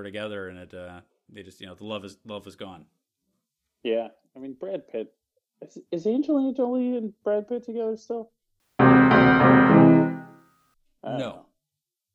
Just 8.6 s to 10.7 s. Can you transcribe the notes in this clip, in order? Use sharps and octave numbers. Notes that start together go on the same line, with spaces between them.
E1 D2 C3
E1 D2 C3
E1 D2 C3
C3 E3 G#3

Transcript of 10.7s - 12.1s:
No. know.